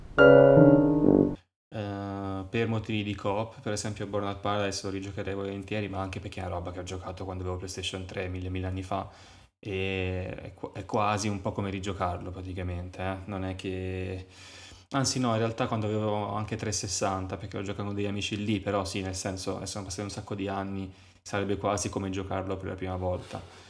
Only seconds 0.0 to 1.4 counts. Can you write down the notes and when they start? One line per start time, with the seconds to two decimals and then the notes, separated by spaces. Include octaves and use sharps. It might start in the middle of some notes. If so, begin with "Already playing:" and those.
0.18 C#3 B4 D5 F6
0.57 D#3 D4
1.03 G1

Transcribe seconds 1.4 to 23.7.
uh, per motivi di coop. Per esempio, Burnout Paradise lo rigiocherei volentieri, ma anche perché è una roba che ho giocato quando avevo PlayStation 3 mille, mille anni fa e è quasi un po' come rigiocarlo praticamente, eh? non è che... Anzi no, in realtà quando avevo anche 360, perché ho giocato con degli amici lì, però sì, nel senso, sono passati un sacco di anni, sarebbe quasi come giocarlo per la prima volta.